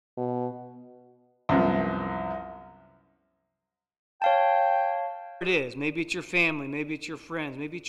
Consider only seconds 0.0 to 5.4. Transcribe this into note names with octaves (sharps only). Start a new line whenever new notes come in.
B2
C2 F#2 F3 B3
C#5 F5 G5 A5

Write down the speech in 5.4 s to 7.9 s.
it is, maybe it's your family, maybe it's your friends, maybe it's